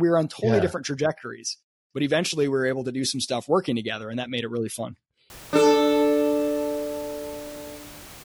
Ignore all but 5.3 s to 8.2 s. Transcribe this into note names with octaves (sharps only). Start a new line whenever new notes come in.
D4 A4